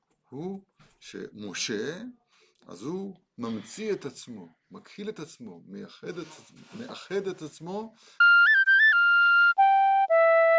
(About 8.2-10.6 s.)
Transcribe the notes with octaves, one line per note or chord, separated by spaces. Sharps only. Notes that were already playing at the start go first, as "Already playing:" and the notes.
Already playing: F6
A6
G6
G6
A6
F6
G5
E5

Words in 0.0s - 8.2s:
הוא שמשה, אז הוא ממציא את עצמו, מכחיל את עצמו, מייחד את, מאחד את עצמו